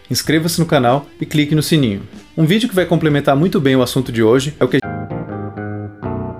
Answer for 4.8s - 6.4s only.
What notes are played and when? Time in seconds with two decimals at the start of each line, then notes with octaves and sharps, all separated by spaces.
4.82 D#2 G#2 F5 G5
5.10 A#1 D#3 F3
5.29 G#2 G4
5.57 G#2 F#5
6.03 B1 F#2 A3